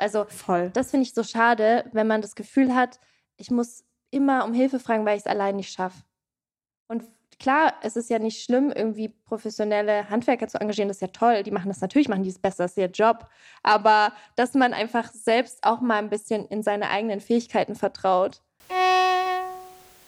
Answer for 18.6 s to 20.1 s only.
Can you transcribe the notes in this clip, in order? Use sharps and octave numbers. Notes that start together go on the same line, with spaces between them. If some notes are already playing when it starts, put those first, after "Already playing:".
F#4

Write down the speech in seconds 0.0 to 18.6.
Also Voll. das finde ich so schade, wenn man das Gefühl hat, ich muss immer um Hilfe fragen, weil ich es allein nicht schaffe. Und klar, es ist ja nicht schlimm, irgendwie professionelle Handwerker zu engagieren. Das ist ja toll. Die machen das natürlich, machen die es besser, das ist ihr Job. Aber dass man einfach selbst auch mal ein bisschen in seine eigenen Fähigkeiten vertraut.